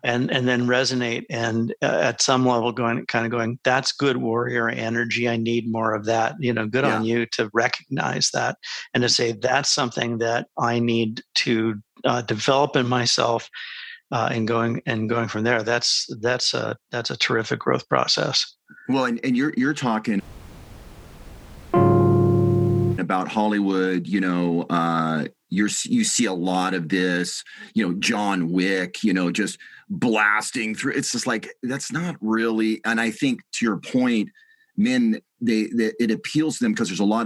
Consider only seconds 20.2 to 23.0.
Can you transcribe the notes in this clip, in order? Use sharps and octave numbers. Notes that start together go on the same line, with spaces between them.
G#2 C#3 F#3 F4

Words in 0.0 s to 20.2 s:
and and then resonate and uh, at some level going kind of going that's good warrior energy. I need more of that. You know good yeah. on you to recognize that and to say that's something that i need to uh, develop in myself uh, and going and going from there. That's that's a that's a terrific growth process. Well and, and you're you're talking